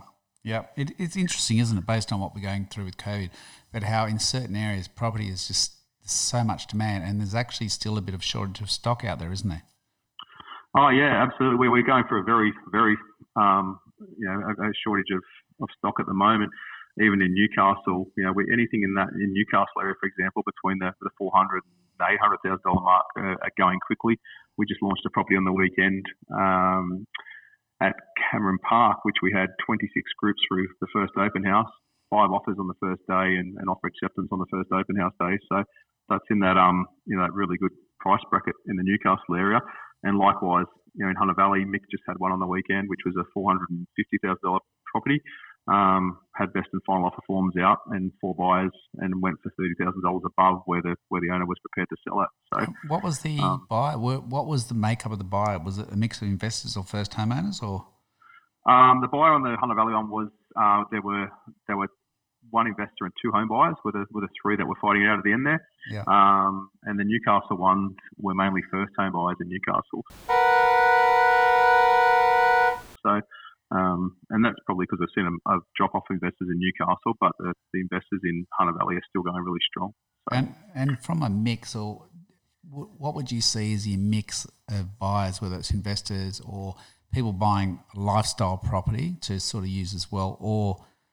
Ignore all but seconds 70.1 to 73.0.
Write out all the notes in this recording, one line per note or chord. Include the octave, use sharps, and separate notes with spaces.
A#4 B4 F#5